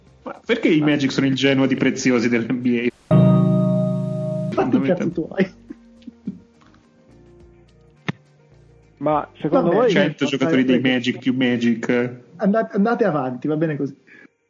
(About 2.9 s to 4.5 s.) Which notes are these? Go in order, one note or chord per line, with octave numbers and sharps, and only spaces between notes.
C3 D#3 F#3 D#5